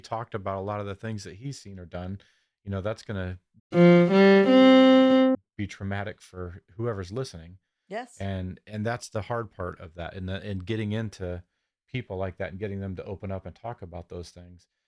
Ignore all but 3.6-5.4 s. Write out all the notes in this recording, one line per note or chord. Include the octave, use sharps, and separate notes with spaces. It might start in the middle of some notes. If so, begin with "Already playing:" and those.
F3
G3
C4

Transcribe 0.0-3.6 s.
talked about a lot of the things that he's seen or done, you know, that's going to